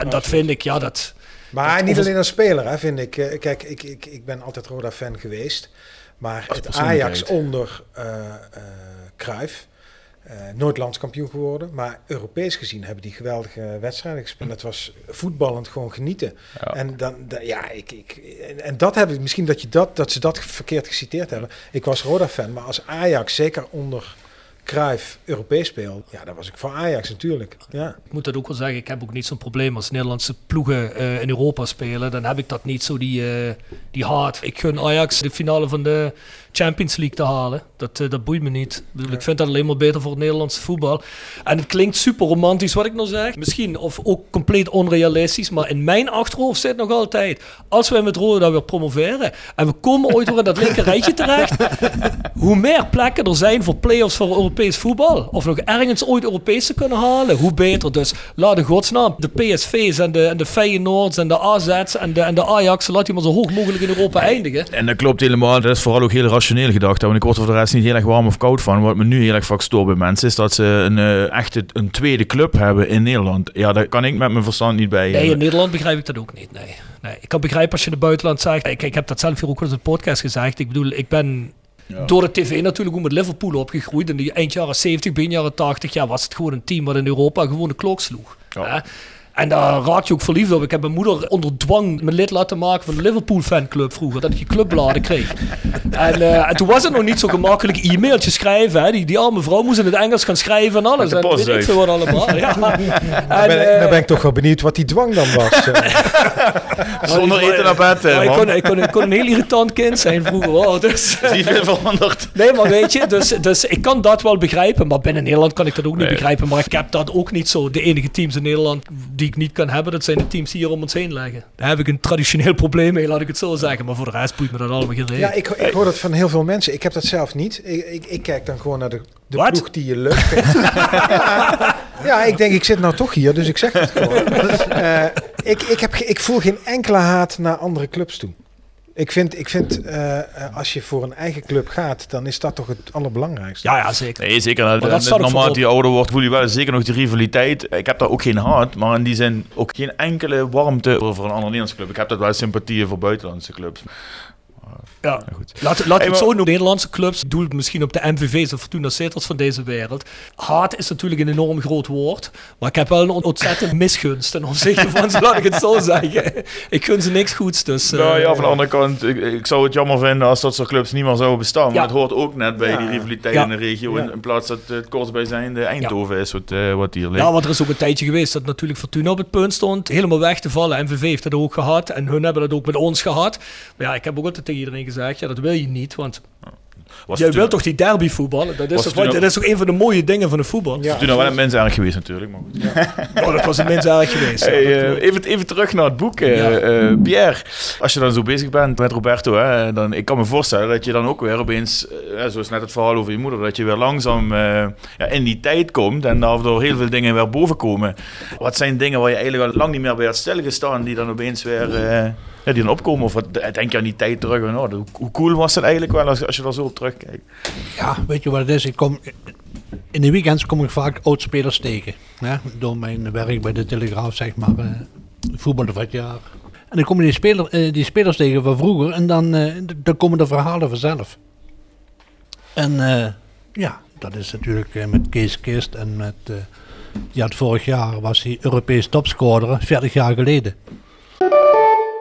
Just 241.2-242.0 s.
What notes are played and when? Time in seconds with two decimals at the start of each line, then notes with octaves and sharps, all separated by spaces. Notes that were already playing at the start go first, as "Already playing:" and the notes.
241.21 F#4
241.32 D5
241.43 D5
241.54 A4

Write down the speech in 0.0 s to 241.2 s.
En dat vind ik, ja, dat... Maar dat niet over- alleen als speler, hè, vind ik. Eh, Kijk, ik, ik, ik ben altijd Roda-fan geweest. Maar het. Ajax onder eh eh Cruijff, eh, nooit landskampioen geworden. Maar Europees gezien hebben die geweldige wedstrijden gespeeld. Het was voetballend gewoon genieten. Ja. En, dan, da- ja, ik, ik, en, en dat heb ik, misschien dat, je dat, dat ze dat verkeerd geciteerd hebben. Ik was Roda-fan, maar als Ajax, zeker onder Cruijff, Europees speelde, ja, dan was ik voor Ajax natuurlijk. Ja. Ik moet dat ook wel zeggen, ik heb ook niet zo'n probleem als Nederlandse ploegen eh, in Europa spelen. Dan heb ik dat niet zo, die, eh, die haat. Ik gun Ajax de finale van de Champions League te halen. Dat, eh, dat boeit me niet. Ik, vind dat alleen maar beter voor het Nederlandse voetbal. En het klinkt super romantisch wat ik nou zeg. Misschien, of ook compleet onrealistisch. Maar in mijn achterhoofd zit nog altijd... Als wij met Roda weer promoveren... en we komen ooit weer in dat linker rijtje terecht... hoe meer plekken er zijn voor play-offs voor Europees voetbal. Of nog ergens ooit Europees te kunnen halen, hoe beter. Dus laat in godsnaam de PSV's en de, en de Feyenoords en de AZ's en de, en de Ajax, laat die maar zo hoog mogelijk in Europa eindigen. En dat klopt helemaal. Dat is vooral ook heel rationeel gedacht. Want ik word er voor de rest niet heel erg warm of koud van. Wat me nu heel erg vaak stoort bij mensen is dat ze een, eh, echt een tweede club hebben in Nederland. Ja, daar kan ik met mijn verstand niet bij. Nee, in Nederland begrijp ik dat ook niet. Nee. nee. Ik kan begrijpen als je in het buitenland zegt. Ik, ik heb dat zelf hier ook in de podcast gezegd. Ik bedoel, ik ben door de tv natuurlijk ook met Liverpool opgegroeid. In de eind jaren 70, begin jaren 80 ja, was het gewoon een team wat in Europa gewoon de klok sloeg. En daar raak je ook verliefd op. Ik heb mijn moeder onder dwang me lid laten maken van de Liverpool fanclub vroeger. Dat ik je clubbladen kreeg. en, eh, en toen was het nog niet zo gemakkelijk e-mailtje schrijven. Hè. Die, die arme vrouw moest in het Engels gaan schrijven en alles. Met de En weet ik veel wat allemaal. Ja. Dan En, ben, ik, eh, dan ben ik toch wel benieuwd wat die dwang dan was. eh. Zonder eten naar bed, ik, man. kon, ik, kon, ik kon een heel irritant kind zijn vroeger. hoor. Dus, Is niet veel veranderd. Nee, maar weet je, dus, dus ik kan dat wel begrijpen. Maar binnen Nederland kan ik dat ook niet Nee. begrijpen. Maar ik heb dat ook niet zo. De enige teams in Nederland die ik niet kan hebben, dat zijn de teams die hier om ons heen liggen. Daar heb ik een traditioneel probleem mee, laat ik het zo zeggen. Maar voor de rest boeit me dat allemaal geen reden. Ja, ik, ik hoor dat van heel veel mensen. Ik heb dat zelf niet. Ik, ik, ik kijk dan gewoon naar de, de ploeg die je leuk vindt. ja, ja, ik denk, ik zit nou toch hier, dus ik zeg het gewoon. Eh, ik, ik, heb, ik voel geen enkele haat naar andere clubs toe. Ik vind, ik vind eh, eh, als je voor een eigen club gaat, dan is dat toch het allerbelangrijkste. Ja, ja, zeker. Nee, zeker. dat Dat, staat ook naarmate je ouder wordt, voel je wel zeker nog die rivaliteit. Ik heb daar ook geen haat, maar in die zin ook geen enkele warmte voor een andere Nederlandse club. Ik heb dat wel sympathieën voor buitenlandse clubs. Ja. goed. Laat, laat Hey, het zo noemen. Nederlandse clubs, doe het misschien op de MVV's of Fortuna Sitters van deze wereld. Haat is natuurlijk een enorm groot woord. Maar ik heb wel een ontzettend misgunst ten opzichte van ze, laat ik het zo zeggen. Ik gun ze niks goeds, dus... eh, nou ja, van de andere kant, ik, ik zou het jammer vinden als dat soort clubs niet meer zouden bestaan. Maar het hoort ook net bij die rivaliteit in de regio. In, in plaats dat het kortstbijzijnde Eindhoven is wat, eh, wat hier ligt. Ja, want er is ook een tijdje geweest dat natuurlijk Fortuna op het punt stond helemaal weg te vallen. MVV heeft dat ook gehad en hun hebben dat ook met ons gehad. Maar ja, ik heb ook altijd tegen iedereen gezegd, ja, dat wil je niet, want Was jij wilt toch die derby voetballen? Dat is, toch, dat is toch een van de mooie dingen van de voetbal? Ja. Toen nog wel een mens erg geweest natuurlijk. Maar goed. Oh, dat was een mens erg geweest. ja, Hey, eh, even, even terug naar het boek, eh, Ja. eh, Pierre. Als je dan zo bezig bent met Roberto, hè, dan, ik kan me voorstellen dat je dan ook weer opeens, zoals net het verhaal over je moeder, dat je weer langzaam eh, ja, in die tijd komt en daardoor heel veel dingen weer boven komen. Wat zijn dingen waar je eigenlijk al lang niet meer bij had stilgestaan, die dan opeens weer eh, ja, die dan opkomen? Of wat, denk je aan die tijd terug? Oh, hoe, cool was dat eigenlijk wel als, als je daar zo op terugkijkt? Ja, weet je wat het is? Ik kom, in de weekends kom ik vaak oudspelers tegen. Door mijn werk bij de Telegraaf, zeg maar. eh voetbal of wat jaar. En dan komen die, speler, eh, die spelers tegen van vroeger. En dan, eh, dan komen de verhalen vanzelf. En eh, ja, dat is natuurlijk eh, met Kees Kist en met... eh had vorig jaar was hij Europees topscorer, 40 jaar geleden.